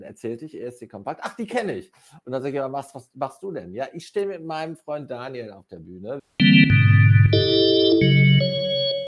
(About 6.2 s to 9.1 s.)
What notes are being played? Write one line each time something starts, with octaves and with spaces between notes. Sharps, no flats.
D3 E3 G3 A#3 C4
G#2 B2 D3
E4 G4 A4 D#5
C#3 F#3
C#5